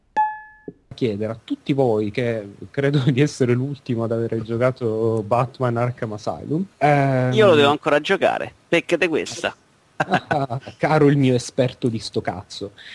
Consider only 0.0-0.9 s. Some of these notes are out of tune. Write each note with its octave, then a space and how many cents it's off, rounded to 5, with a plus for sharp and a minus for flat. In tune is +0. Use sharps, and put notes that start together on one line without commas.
A5 -45